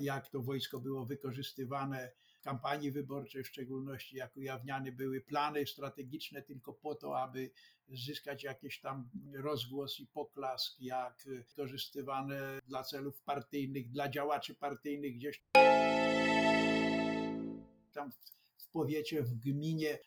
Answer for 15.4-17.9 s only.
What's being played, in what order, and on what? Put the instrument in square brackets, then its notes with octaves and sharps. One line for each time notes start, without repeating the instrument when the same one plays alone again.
[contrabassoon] A1 [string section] A4 E5 [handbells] C5 [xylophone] G#5